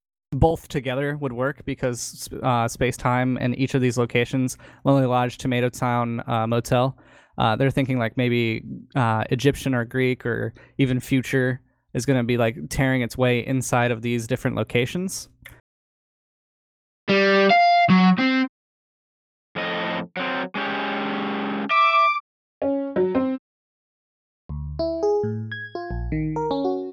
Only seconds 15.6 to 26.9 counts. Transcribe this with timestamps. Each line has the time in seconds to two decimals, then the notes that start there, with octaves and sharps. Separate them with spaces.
17.09 G3
17.50 F5
17.90 F#3
18.18 C4
19.56 F2 A2 D#5
20.17 F#3 C4
20.55 G#3 C#4 G4
21.70 E5 D6
22.62 C#4
22.96 F#3
23.15 C4
24.49 D2
24.79 E4
25.03 G#4
25.23 A2
25.52 G#6
25.75 F4
25.91 A#1
26.12 D#3
26.36 A#4
26.51 C#4
26.65 F#4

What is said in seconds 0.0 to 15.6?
Both together would work because uh, space time and each of these locations, Lonely Lodge, Tomato Town, uh, Motel, uh, they're thinking like maybe uh, Egyptian or Greek or even future is going to be like tearing its way inside of these different locations.